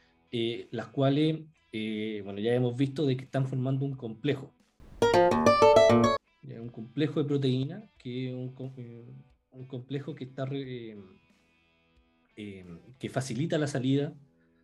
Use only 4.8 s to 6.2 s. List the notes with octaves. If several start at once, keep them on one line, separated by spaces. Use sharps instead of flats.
A#4
F3
D#2
D5
A4
E5
A#2
C#5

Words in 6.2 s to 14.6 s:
un complejo de proteínas, que es un, complejo que está que facilita la salida